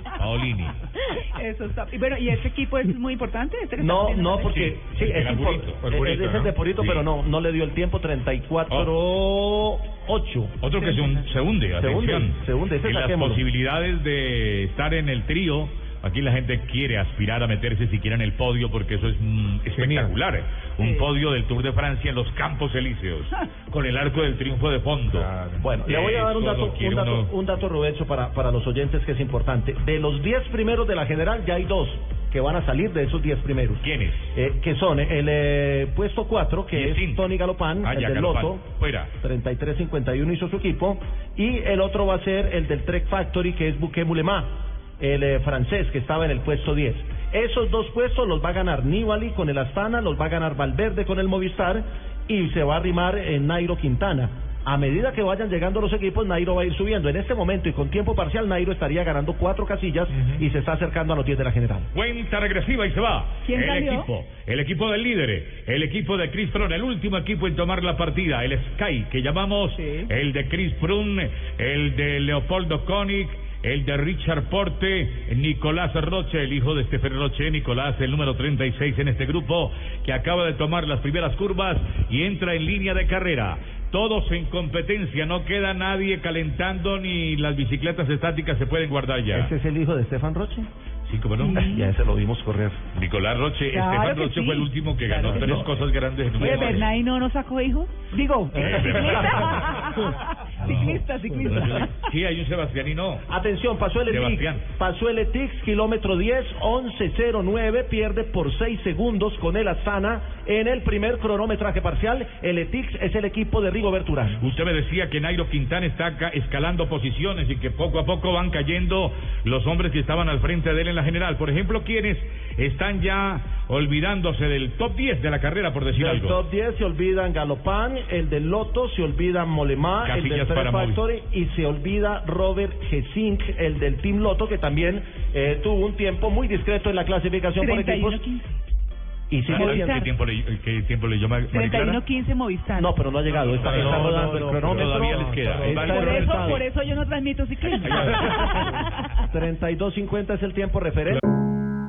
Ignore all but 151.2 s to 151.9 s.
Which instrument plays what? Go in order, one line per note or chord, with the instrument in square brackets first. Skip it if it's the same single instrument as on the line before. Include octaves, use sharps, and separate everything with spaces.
[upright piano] C#2